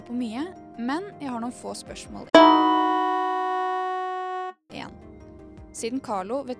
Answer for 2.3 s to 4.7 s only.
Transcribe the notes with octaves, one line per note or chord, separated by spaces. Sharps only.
D#4 E4 F#4 B5